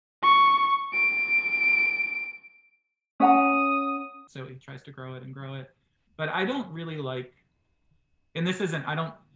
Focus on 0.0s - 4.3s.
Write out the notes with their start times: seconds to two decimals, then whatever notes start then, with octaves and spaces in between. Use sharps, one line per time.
0.23 C#6
0.93 D7
3.20 C#4 F#5 A#5 D#6